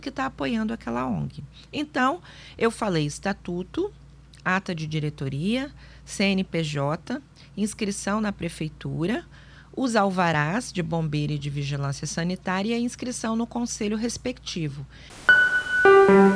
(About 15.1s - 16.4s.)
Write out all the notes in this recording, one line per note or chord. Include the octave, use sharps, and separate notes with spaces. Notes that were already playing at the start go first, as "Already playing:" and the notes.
F#6
G4
G3